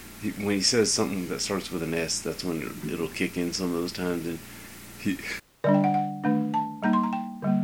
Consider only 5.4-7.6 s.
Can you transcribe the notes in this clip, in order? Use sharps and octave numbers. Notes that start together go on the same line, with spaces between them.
D3 G3 D4 D5
G5
F#5
F#5
D#3 A3 D4
A5
G3 A#3 D#4 A#5
C6
A#5
G5
D3 G3 A#3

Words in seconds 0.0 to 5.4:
he, when he says something that starts with an S. That's when it'll, kick in some of those times and. He,